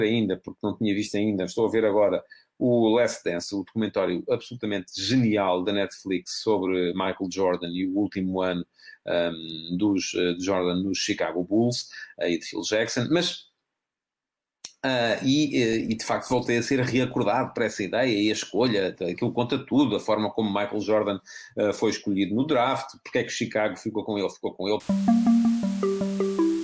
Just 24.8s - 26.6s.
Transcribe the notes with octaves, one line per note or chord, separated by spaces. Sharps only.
G3
A#3
A#3
A#3
G3
G4
G3
G4
E4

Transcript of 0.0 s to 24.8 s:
ainda, porque não tinha visto ainda, estou a ver agora o Last Dance, o documentário absolutamente genial da Netflix sobre Michael Jordan e o último ano um, dos, de Jordan nos Chicago Bulls e de Phil Jackson, mas Uh, e, e, de facto voltei a ser reacordado para essa ideia e a escolha, aquilo conta tudo, a forma como Michael Jordan uh, foi escolhido no draft, porque é que Chicago ficou com ele, ficou com ele